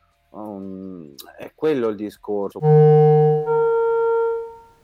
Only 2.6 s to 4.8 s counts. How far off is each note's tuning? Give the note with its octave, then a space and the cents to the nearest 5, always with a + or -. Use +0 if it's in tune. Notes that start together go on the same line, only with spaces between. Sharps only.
D#3 -40
A#4 -25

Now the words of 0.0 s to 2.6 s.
Um, è quello il discorso.